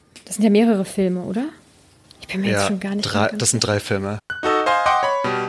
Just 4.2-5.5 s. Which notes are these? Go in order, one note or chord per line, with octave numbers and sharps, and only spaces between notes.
F#6
D#4 F#4 A4 D#5
C5 D#5 F5 G#5 C6
D#5 F#5 G5 C6 D6
C#5 B5
B2 G3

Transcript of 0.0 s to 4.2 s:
Das sind ja mehrere Filme, oder? Ich bin mir ja, jetzt schon gar nicht drei, Das sind drei Filme.